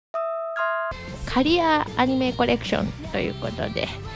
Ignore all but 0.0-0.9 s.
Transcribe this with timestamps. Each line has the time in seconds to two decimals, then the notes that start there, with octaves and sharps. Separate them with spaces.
0.14 E5 D#6 E6
0.56 E5 C6 D#6 F6 G#6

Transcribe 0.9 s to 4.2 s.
カリアアニメコレクションということで